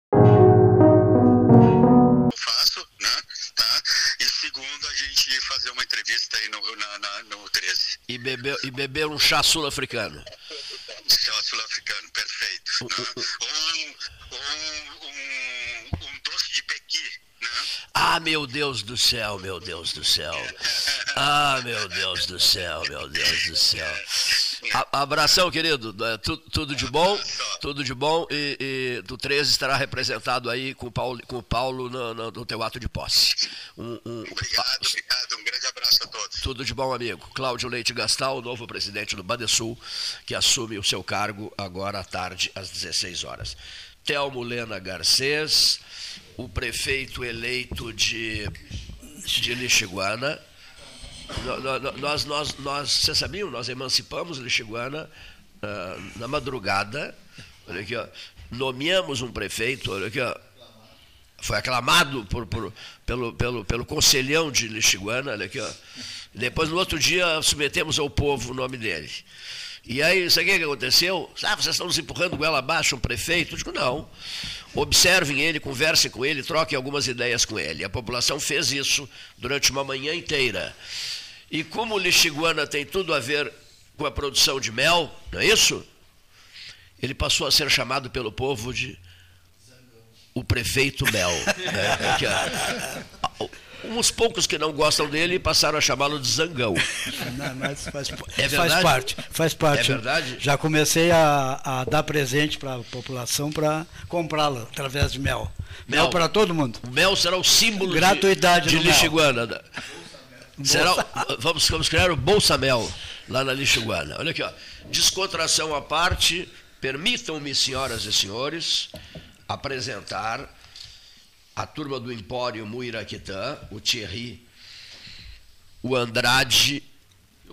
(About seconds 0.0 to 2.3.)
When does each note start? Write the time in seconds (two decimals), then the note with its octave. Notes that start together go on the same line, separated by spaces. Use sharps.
0.13 A#1 G#2 D#3 F#3 A#3 G#4
0.36 F#4
0.81 D#4
1.15 B3
1.49 D2 D3 F#3 A#3
1.83 B3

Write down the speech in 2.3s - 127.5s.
eu faço, né? Tá? E segundo, a gente fazer uma entrevista aí no, na, na, no 13. E beber, e beber um chá sul-africano. Sul-africano, perfeito. Né? um, um, um, um doce de pequi, né? Ah, meu Deus do céu, meu Deus do céu. Ah, meu Deus do céu, meu Deus do céu. A, abração, querido. É, tu, tudo de bom, tudo de bom. E, e do 13 estará representado aí com o Paulo, com o Paulo no, no, no teu ato de posse. Um, um, obrigado, obrigado. Um grande abraço a todos. Tudo de bom, amigo. Cláudio Leite Gastal, o novo presidente do Badesul, que assume o seu cargo agora à tarde, às 16 horas. Telmo Lena Garcês, o prefeito eleito de, de Lixiguana. Nós, nós, nós, você sabia, nós emancipamos Lixiguana na madrugada. Olha aqui, ó, nomeamos um prefeito, olha aqui, ó, foi aclamado por, por, pelo, pelo, pelo conselhão de Lixiguana, olha aqui, ó. Depois, no outro dia, submetemos ao povo o nome dele. E aí, sabe o que aconteceu? Ah, vocês estão nos empurrando goela abaixo um prefeito? Eu digo, não. Observem ele, conversem com ele, troquem algumas ideias com ele. A população fez isso durante uma manhã inteira. E como Lixiguana tem tudo a ver com a produção de mel, não é isso? Ele passou a ser chamado pelo povo de o prefeito Mel. Né? uns poucos que não gostam dele passaram a chamá-lo de zangão. Não, mas faz, é faz parte, faz parte. É verdade? Já comecei a, a dar presente para a população para comprá-la através de mel. Mel, mel para todo mundo. O mel será o símbolo Gratuidade de, de Lixiguana. Será, vamos, vamos criar o Bolsa Mel lá na Lixiguana. Olha aqui, ó. descontração à parte, permitam-me, senhoras e senhores, apresentar a turma do Empório Muiraquitã, o Thierry, o Andrade. O